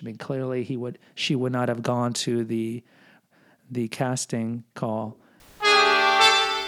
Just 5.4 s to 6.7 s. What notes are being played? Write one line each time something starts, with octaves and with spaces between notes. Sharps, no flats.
A3 D4 G4 G#4
A4